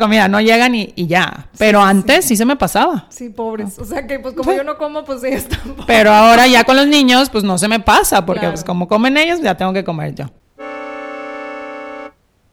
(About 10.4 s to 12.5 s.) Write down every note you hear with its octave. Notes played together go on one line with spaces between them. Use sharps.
C4 D4 A4 C#5